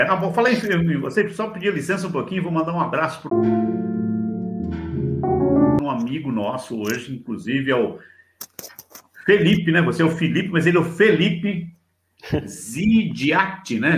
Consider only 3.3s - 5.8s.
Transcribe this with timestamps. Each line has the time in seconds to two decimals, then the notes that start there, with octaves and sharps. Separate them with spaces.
3.31 A2 F4
3.63 F#3 A3
3.95 A2
4.27 F#3 A3
4.59 E2
4.92 C#3 F3 G#3
5.23 E2 F#4
5.40 C#4
5.56 C#3 F3 G#3 D4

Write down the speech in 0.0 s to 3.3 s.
ah, vou falar em você, só pedir licença um pouquinho, vou mandar um abraço para